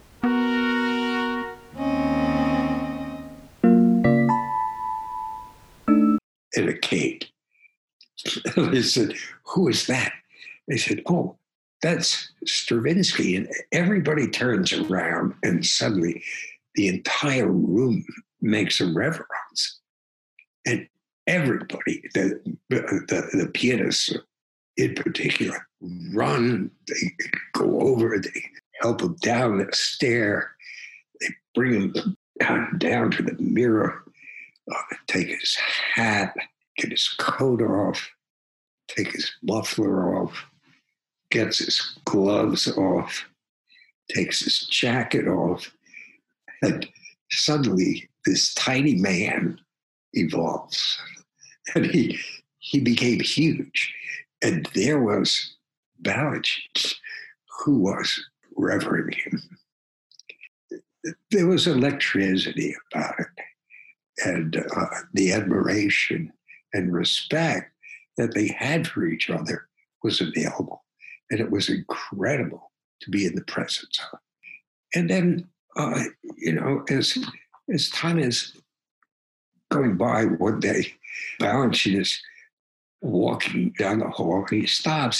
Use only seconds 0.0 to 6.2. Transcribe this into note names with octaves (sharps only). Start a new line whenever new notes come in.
B3 F#4 A#4
D#2 C4 C#4 D#5
F#3 A#3 F4
C#3 A#3 F4 D5 B6
A5 B5
A3 D4 D#4 E6